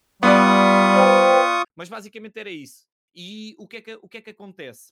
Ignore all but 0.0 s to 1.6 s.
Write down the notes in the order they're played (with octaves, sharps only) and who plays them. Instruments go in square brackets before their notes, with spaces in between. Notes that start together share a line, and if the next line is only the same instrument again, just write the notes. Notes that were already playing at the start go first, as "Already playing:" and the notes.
[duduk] G3 [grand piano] B3 D5 [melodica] F4 C#6 D#6
[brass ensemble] B4 C5 G5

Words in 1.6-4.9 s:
mas basicamente era isso. E o que é que, o que, é que acontece?